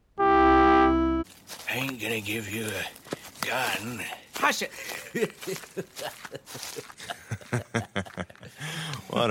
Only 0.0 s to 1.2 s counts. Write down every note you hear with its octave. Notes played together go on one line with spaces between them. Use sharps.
C2 E4 G4